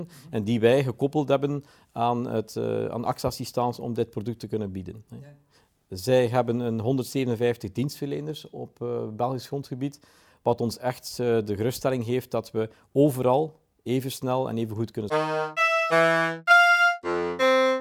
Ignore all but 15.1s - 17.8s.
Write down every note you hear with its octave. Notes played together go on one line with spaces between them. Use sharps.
D#3
E5
E3
F5
F2
C4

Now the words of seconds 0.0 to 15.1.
Mhm. En die wij gekoppeld hebben aan, het, uh, aan AXA Assistance om dit product te kunnen bieden. Hè. Zij hebben een 157 dienstverleners op Belgisch grondgebied, wat ons echt de geruststelling geeft dat we overal even snel en even goed kunnen